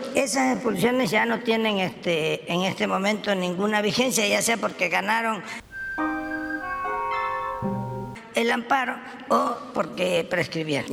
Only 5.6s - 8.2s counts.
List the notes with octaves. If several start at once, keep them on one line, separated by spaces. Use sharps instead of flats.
G6
C4 D#4 D#5 D6
F#4
G#4 A#4 C5 F#5
C6 E6 A6
B2 G3